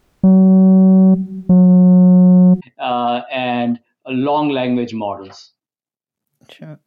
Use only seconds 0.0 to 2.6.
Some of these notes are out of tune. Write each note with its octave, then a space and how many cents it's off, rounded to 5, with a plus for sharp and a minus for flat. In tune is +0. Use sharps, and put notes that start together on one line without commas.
F#3 +35
F#3 -30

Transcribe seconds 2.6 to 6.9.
uh, and long language models. Sure.